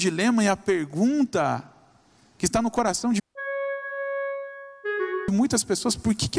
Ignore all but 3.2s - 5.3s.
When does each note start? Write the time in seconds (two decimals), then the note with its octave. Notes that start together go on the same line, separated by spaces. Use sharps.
3.37 C#5
3.81 C#5
4.85 G#4
5.00 F#4